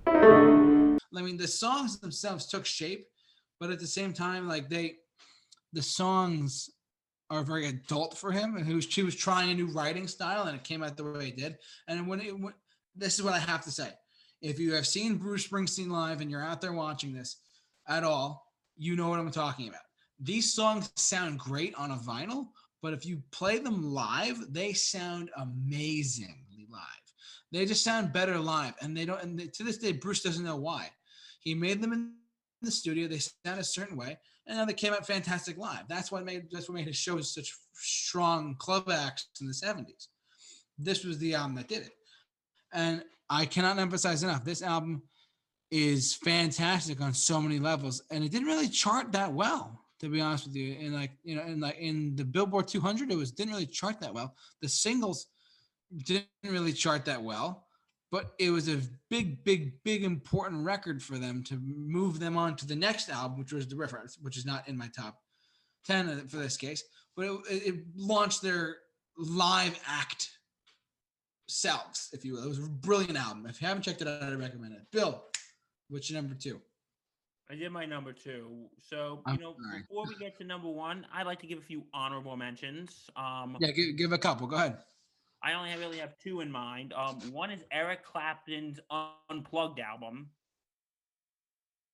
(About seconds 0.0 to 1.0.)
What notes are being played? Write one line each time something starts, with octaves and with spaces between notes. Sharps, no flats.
E4
D#4
A3
D3